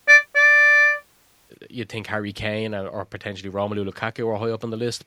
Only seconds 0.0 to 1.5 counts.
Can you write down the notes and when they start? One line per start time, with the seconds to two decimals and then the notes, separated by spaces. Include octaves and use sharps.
0.08 D5
0.36 D5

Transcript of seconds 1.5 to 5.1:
you'd think Harry Kane or, or potentially Romelu Lukaku are high up on the list